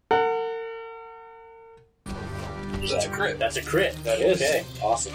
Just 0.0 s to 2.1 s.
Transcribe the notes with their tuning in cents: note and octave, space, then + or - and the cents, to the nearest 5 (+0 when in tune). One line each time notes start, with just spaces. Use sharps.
A#4 -45 F#5 +0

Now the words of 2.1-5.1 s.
That's a crit. That's a crit. That is. Okay, awesome.